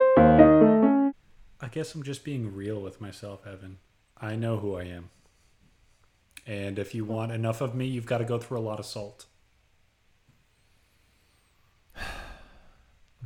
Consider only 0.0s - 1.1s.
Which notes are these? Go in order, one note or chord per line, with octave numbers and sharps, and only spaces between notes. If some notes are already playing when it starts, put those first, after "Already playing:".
Already playing: C5
D#2
D#3 D#5
A3
C#4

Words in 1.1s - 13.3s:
I guess I'm just being real with myself, Evan. I know who I am. And if you want enough of me, you've got to go through a lot of salt. I'm